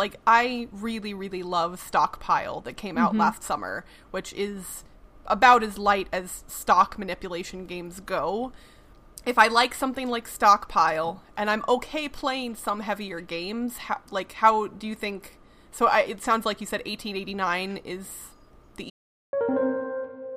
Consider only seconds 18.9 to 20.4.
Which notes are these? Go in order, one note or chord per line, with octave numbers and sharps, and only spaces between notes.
C#5
A#4
C4
C5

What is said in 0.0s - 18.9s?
like, I really, really love Stockpile that came out mm-hmm. last summer, which is about as light as stock manipulation games go. If I like something like Stockpile, and I'm okay playing some heavier games, how, like, how do you think. So I, it sounds like you said 1889 is the